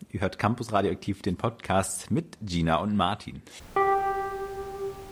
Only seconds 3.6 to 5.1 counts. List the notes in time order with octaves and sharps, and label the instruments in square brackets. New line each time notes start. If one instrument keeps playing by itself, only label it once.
[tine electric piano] G4